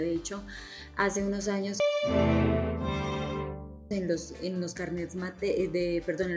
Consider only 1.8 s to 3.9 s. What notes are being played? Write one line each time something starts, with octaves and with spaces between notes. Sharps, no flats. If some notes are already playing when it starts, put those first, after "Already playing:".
Already playing: D5
E2 C3 E3 A3
D2 D3 G3 C5